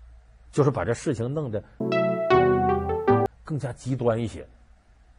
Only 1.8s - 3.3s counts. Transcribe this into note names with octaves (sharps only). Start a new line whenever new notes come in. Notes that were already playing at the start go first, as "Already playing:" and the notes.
Already playing: C3 F#3 A3 E4
E5
E2 C3 G3 F#4
G4
A4
A2 G3 B3 G4